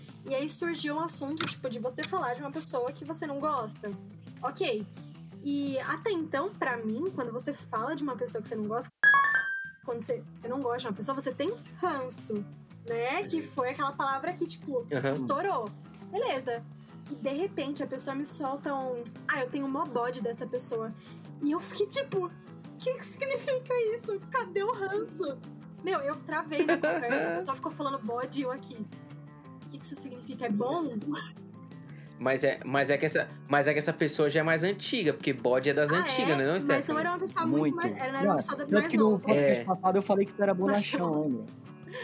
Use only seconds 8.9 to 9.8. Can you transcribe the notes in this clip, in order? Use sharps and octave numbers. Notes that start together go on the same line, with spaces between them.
G#6
C#6
A6
G6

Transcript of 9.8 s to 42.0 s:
quando você, você não gosta de uma pessoa, você tem ranço, né? Que foi aquela palavra que, tipo, Aham. estourou. Beleza. E de repente a pessoa me solta um. Ah, eu tenho mó bode dessa pessoa. E eu fiquei tipo, que que significa isso? Cadê o ranço? Meu, eu travei na conversa, a pessoa ficou falando bode e eu aqui. O que que isso significa? É bom? Mas é, mas, é que essa, mas é que essa pessoa já é mais antiga, porque bode é das Ah, antigas, é? né, não, Mas não era uma pessoa muito, Muito. mais. Era, era Não, uma pessoa da mais que no podcast É. passado eu falei que você era bonachão, lembra?